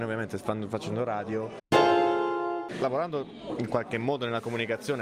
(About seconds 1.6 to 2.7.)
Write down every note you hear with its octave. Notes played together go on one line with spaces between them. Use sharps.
F4 G#4 A4 C5 D#5 F5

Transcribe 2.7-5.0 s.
lavorando in qualche modo nella comunicazione,